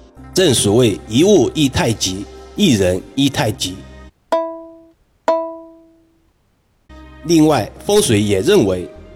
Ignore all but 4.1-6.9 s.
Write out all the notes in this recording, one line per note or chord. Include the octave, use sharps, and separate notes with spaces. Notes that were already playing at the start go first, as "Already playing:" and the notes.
E4
E4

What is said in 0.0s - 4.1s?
正所谓一物一太极，一人一太极。